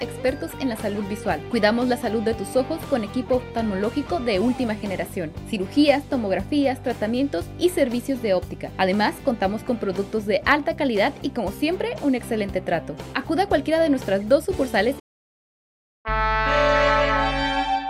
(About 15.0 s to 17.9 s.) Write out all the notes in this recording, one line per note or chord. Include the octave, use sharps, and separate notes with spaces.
F#1 A3
C#4 D5
G5 A5